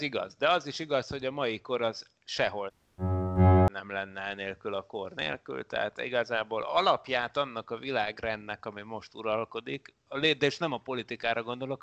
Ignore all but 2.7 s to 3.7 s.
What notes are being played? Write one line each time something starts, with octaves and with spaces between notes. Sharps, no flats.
F#2
F#2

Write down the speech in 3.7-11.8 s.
nem lenne nélkül a kor nélkül, tehát igazából alapját annak a világrendnek, ami most uralkodik, de és nem a politikára gondolok,